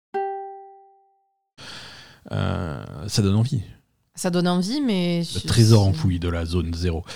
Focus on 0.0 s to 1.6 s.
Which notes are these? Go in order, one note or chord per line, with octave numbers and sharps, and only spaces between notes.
G4